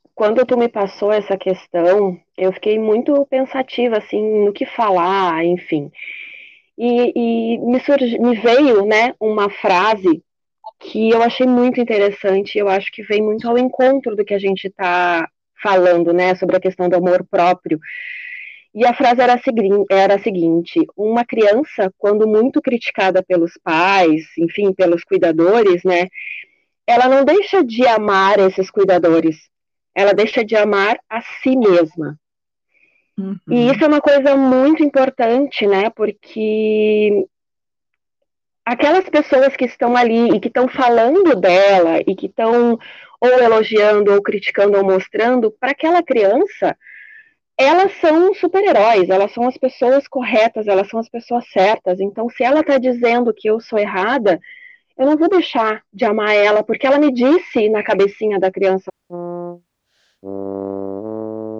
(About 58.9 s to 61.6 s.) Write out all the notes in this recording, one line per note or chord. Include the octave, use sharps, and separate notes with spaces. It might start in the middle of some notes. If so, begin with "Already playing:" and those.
F3
G2
A2